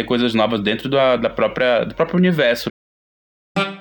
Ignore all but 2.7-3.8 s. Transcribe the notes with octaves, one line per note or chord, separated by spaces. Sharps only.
G3